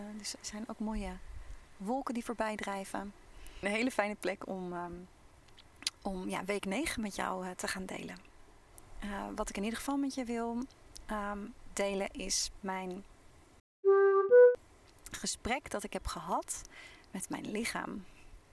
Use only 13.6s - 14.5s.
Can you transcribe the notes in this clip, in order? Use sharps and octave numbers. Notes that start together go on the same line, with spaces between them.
G4
B4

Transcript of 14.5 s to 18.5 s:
gesprek dat ik heb gehad met mijn lichaam.